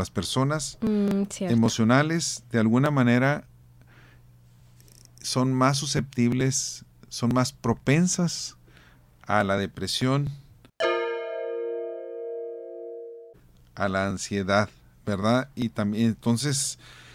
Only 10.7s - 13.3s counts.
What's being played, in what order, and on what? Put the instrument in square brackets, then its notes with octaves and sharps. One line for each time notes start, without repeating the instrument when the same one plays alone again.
[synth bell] F4 A#4 C5 D#5 E5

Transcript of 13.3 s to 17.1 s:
a la ansiedad, ¿verdad? Y también entonces